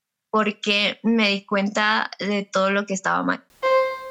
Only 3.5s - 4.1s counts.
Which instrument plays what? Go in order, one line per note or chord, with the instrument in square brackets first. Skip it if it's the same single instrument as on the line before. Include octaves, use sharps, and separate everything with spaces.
[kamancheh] C5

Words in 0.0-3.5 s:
porque me di cuenta de todo lo que estaba mal.